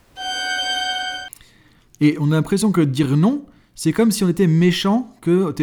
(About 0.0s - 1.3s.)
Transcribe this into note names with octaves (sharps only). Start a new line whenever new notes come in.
F#5 G6